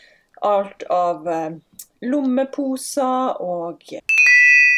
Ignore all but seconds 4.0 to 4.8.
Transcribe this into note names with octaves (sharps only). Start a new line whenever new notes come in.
E7
D#7
B6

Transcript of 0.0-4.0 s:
Alt av eh, lommeposer og